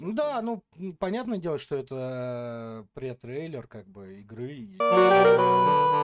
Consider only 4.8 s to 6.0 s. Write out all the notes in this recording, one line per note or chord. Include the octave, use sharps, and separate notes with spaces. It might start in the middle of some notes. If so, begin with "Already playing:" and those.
Already playing: A#3 D5
F#3
F#4
B2 G4
A#4
F#3 B4
D3
D3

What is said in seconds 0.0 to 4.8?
Ну да, ну, понятное дело, что это э, пред-трейлер, как бы, игры.